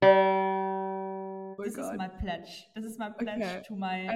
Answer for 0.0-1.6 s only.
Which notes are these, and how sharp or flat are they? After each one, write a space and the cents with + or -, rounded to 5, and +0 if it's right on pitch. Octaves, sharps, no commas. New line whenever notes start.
G3 -35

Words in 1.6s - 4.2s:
this God. is my pledge. This is my pledge okay. to my